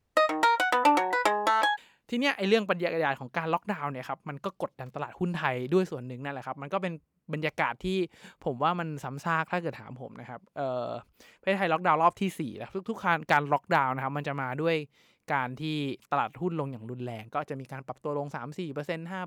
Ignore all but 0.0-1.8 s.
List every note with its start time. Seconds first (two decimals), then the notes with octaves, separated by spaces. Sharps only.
0.17 D#5
0.29 D#3
0.43 A#4
0.60 F#5
0.72 B3
0.85 D4
0.97 F#3
1.13 B4
1.25 G#3
1.47 A3
1.63 G#5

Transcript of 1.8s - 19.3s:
ทีเนี้ยไอเรื่องบรรยากาศของการล็อกดาวน์เนี่ยครับมันก็กดดันตลาดหุ้นไทยด้วยส่วนหนึ่งนั่นแหละครับ มันก็เป็นบรรยากาศที่ผมว่ามันซ้ำซากถ้าเกิดถามผมนะครับเอ่อ ประเทศไทยล็อกดาวน์รอบที่ 4 แล้วทุกๆการการล็อกดาวน์นะครับมันจะมาด้วย การที่ ตลาดหุ้นลงอย่างรุนแรง ก็จะมีการปรับตัวลง 3 4 5